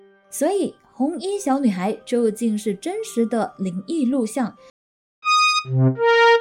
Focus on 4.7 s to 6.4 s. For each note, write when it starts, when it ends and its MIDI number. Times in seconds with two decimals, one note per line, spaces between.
5.25 5.58 87
5.67 5.87 48
5.98 6.35 70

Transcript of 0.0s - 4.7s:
所以，红衣小女孩究竟是真实的灵异录像，